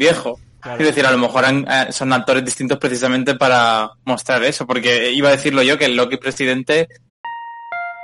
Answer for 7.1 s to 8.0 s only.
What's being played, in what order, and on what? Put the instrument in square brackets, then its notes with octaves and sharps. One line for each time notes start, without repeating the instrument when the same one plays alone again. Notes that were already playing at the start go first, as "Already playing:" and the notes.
[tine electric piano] A#5
F5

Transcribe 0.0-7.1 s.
viejo. Claro. Es decir, a lo mejor han- eh, son actores distintos precisamente para mostrar eso, porque iba a decirlo yo que el Loki presidente